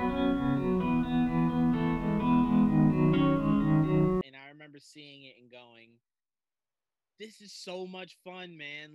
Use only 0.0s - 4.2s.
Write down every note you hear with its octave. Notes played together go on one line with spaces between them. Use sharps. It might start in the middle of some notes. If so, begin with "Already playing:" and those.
Already playing: F#3 B3 B4
C#4
C#3
F#3
E3 B3 B4
B3
E3
B3
E3 A3 A4
G#3
E3 B3 B4
G#3
D#3
F#3
D#3 C#4 C#5
G#3
D#3
F#3